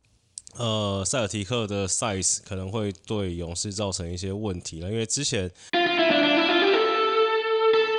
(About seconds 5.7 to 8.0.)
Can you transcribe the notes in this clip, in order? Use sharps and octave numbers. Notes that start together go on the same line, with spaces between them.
F4
F4
E4
D4
D4
E4
F4
G4
A4
A4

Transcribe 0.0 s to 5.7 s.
呃，塞尔提克的 size 可能会对勇士造成一些问题了，因为之前